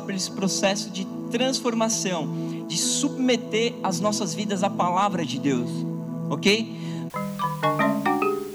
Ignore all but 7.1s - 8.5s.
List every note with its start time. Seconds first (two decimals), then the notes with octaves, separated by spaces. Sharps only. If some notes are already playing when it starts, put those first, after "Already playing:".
7.14 D#3 G3
7.39 D#3 B5 D6
7.63 D3 D4 D#5 G#5 C#6
7.79 G#3 A3 C#4 D5 E5 C6
8.06 D4 F#4 F#5 G5 D6
8.22 G4 G#4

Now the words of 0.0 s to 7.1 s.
por esse processo de transformação, de submeter as nossas vidas à palavra de Deus, ok?